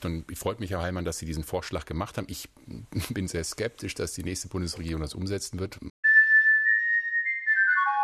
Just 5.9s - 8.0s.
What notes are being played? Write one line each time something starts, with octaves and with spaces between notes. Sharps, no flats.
A6
A#6
C7
A6
G6
F#6
C#6
G#5